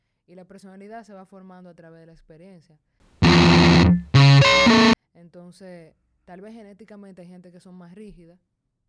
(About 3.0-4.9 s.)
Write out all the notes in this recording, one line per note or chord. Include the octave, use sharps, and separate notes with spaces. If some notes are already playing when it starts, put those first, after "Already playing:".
E2 F3
C#3
C#5 C6
A#3 A4